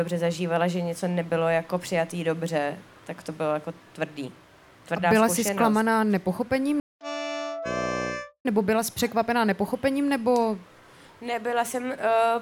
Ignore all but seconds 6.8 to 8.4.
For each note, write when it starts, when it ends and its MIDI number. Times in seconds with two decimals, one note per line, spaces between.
7.04 7.57 62
7.04 7.92 76
7.65 8.14 35
7.65 8.24 72
7.65 8.24 74